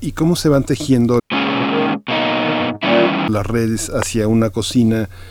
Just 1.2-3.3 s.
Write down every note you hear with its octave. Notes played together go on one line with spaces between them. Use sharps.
A#2 G#3 C#4 G#4
C#3
B2
D#3
B2 A#3 D#4
D#3
G2
G#2
E2 A#2 D#3 G3 C#4 E4